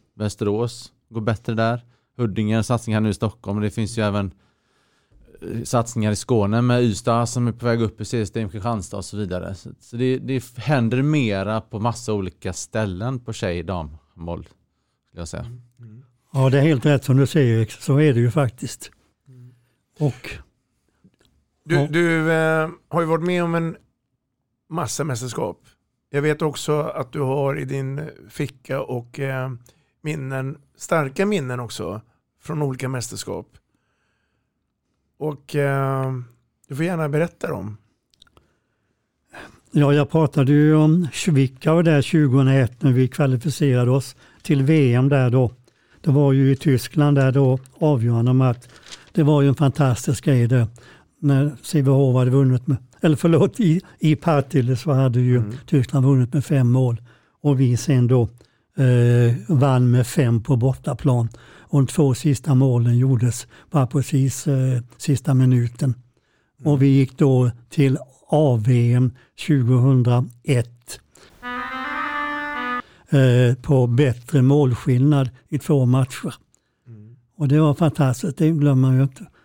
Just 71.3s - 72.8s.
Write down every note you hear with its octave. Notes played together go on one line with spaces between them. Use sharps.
B3
C4
C4
D4
D#4
D4
B3